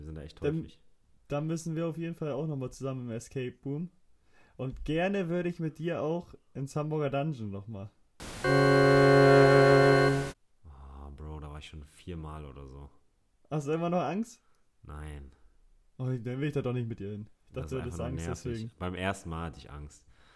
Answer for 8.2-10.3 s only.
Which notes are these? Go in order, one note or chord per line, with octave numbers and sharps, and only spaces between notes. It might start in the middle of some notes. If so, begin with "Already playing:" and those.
C#3 F#4 C5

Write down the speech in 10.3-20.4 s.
Ah, Bro, da war ich schon viermal oder so. Hast du immer noch Angst? Nein. Oh, dann will ich da doch nicht mit dir hin. Ich dachte, du ist hättest Angst nervig. deswegen. Beim ersten Mal hatte ich Angst.